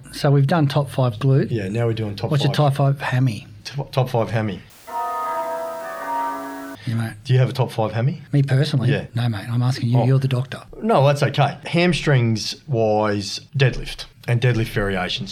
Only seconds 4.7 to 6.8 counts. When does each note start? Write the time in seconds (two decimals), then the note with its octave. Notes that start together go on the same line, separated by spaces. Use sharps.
4.87 B3 F4 A#4 E5
5.22 D3 E3 D#4 E4
5.80 F#4 C#5 D5
6.00 C#3 F#4 A#5 D6
6.19 E4 F#4 E5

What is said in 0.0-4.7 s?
So we've done top five glute. Yeah. Now we're doing top What's five. your top five hammy? top, top five hammy?